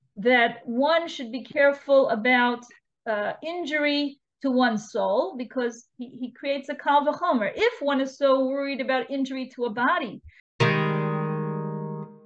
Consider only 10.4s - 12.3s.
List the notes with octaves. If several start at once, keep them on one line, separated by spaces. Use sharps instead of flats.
D#3 G3 G#3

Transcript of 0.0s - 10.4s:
that one should be careful about uh, injury to one's soul because he, he creates a kal v'chomer. If one is so worried about injury to a body,